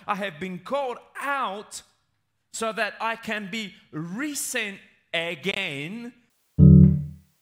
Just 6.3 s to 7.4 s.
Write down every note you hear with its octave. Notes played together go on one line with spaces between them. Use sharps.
E2 D3 F#3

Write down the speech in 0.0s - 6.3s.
I have been called out so that I can be resent again,